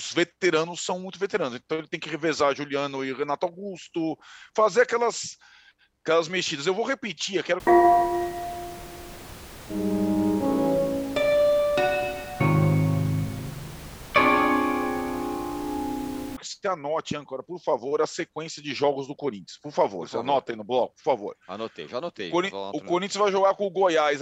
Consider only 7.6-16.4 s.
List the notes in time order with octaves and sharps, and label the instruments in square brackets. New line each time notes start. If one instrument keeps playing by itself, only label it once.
[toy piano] F4 F5
[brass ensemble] G#2 G3 G#3 D#4
A1 E3 C#4
[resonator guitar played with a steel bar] D5
F#4
[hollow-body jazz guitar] G#2 C3 D#3 F4 C#5
[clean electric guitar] C4 D4 F4 G#4 C#5 D5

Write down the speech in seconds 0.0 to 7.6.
os veteranos são muito veteranos, então ele tem que revezar Juliano e Renato Augusto, fazer aquelas aquelas mexidas. Eu vou repetir, eu quero